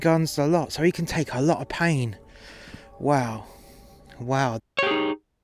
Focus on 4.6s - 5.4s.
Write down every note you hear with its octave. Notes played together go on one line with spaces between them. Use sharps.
D#4 G4 G#4 C#5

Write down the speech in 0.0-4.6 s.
guns a lot, so he can take a lot of pain. Wow. Wow,